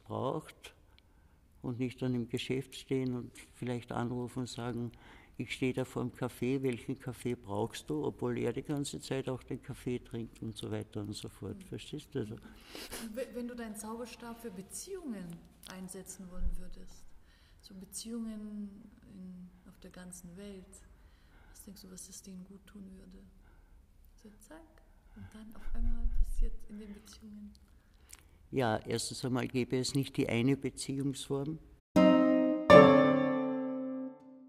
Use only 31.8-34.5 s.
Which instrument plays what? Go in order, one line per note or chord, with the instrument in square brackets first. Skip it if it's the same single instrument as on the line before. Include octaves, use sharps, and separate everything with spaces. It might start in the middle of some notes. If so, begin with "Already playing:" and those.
[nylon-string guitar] C4 D#4
[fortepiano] D3 D5 [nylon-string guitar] C4 C#5